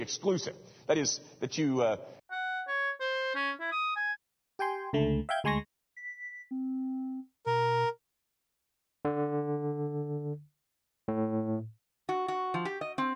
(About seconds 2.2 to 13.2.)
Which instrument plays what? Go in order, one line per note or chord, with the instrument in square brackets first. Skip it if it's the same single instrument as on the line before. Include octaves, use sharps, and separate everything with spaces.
[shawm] F#5
C#5
C5
C#4
E4
D#6
G#5
[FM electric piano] G4 G5 G#5 C6
C#2 D3 A3
E5 F5 G5 G6 G#6
D2 G#3 G#5 C6 C#6 A#6
[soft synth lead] B6
C4
[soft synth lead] B2 [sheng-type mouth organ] A#4
[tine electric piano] D3
A2
[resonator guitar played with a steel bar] F#4
F#4
F3
G4
D#5
C4